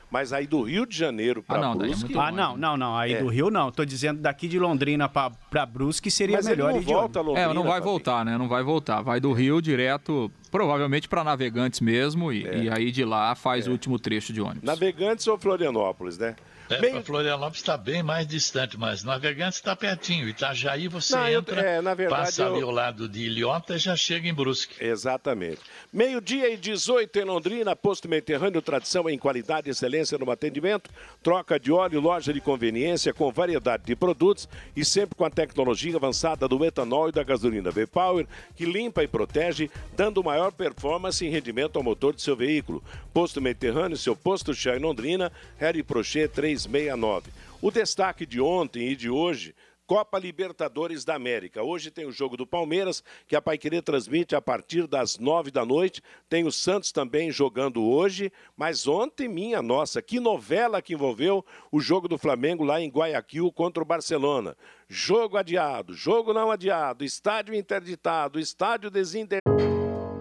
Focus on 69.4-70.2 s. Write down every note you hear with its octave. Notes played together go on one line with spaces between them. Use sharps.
F#1 G#4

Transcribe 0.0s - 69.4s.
Mas aí do Rio de Janeiro para ah, é Brusque. É ah, não, não, não. Aí é. do Rio não. Tô dizendo daqui de Londrina para Brusque seria mas melhor ele não volta Londrina, É, não vai voltar, né? Não vai voltar. Vai do Rio direto, provavelmente para Navegantes mesmo, e, é. e, aí de lá faz é. o último trecho de ônibus. Navegantes ou Florianópolis, né? É, Meio... Florianópolis está bem mais distante, mas Navegantes está pertinho. Itajaí você Não, entra, é, na verdade, passa eu... ali ao lado de Ilhota e já chega em Brusque. Exatamente. Meio-dia e 18 em Londrina, posto Mediterrâneo, tradição em qualidade e excelência no atendimento, troca de óleo, loja de conveniência com variedade de produtos e sempre com a tecnologia avançada do etanol e da gasolina V-Power, que limpa e protege, dando maior performance e rendimento ao motor de seu veículo. Posto Mediterrâneo, seu posto Chá em Londrina, Harry Prochet 3 369. O destaque de ontem e de hoje Copa Libertadores da América. Hoje tem o jogo do Palmeiras, que a Paiquerê transmite a partir das nove da noite. Tem o Santos também jogando hoje. Mas ontem, minha nossa, que novela que envolveu o jogo do Flamengo lá em Guayaquil contra o Barcelona. Jogo adiado, jogo não adiado, estádio interditado, estádio